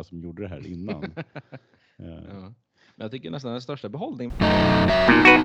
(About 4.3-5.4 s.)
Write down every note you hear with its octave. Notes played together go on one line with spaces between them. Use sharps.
F#2 A3 D#4
F#3 E5
A#2 B3 D#4
F#4 B4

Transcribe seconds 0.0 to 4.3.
som gjorde det här innan. Eh, Ja. Men jag tycker nästan den största behållningen